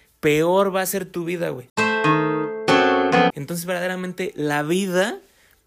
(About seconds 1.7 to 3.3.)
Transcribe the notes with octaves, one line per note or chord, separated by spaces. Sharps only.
A3 C5 E5
D#3
F#2 F#3 C4 A4 C#5
F2 B3 C4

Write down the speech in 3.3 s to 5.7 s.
Entonces verdaderamente la vida